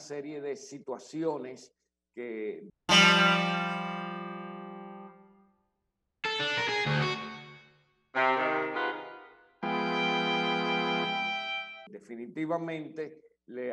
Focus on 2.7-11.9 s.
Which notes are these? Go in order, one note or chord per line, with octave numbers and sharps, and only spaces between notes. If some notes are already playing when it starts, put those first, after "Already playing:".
F3 G3
A4
D4
A#4
G#4
D2
F#4
C3
C3 D#3
C3 D#4 F4 G#4 B4 F#5
F3 G#3 B3 E5 G5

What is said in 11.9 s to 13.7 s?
definitivamente le